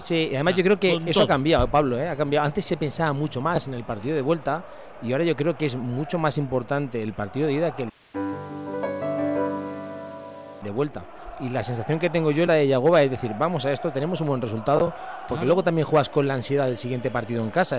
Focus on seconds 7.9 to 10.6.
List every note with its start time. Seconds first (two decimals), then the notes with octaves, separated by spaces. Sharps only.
8.14 G2 B4
8.32 D3
8.49 G2
8.67 G3
8.73 B4
8.83 G2 C#5
9.01 D3 E5
9.18 G2 D5
9.35 G3 B4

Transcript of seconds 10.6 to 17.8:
de vuelta. Y la sensación que tengo yo, la de Yagoba, es decir, vamos a esto, tenemos un buen resultado, porque Claro. luego también juegas con la ansiedad del siguiente partido en casa.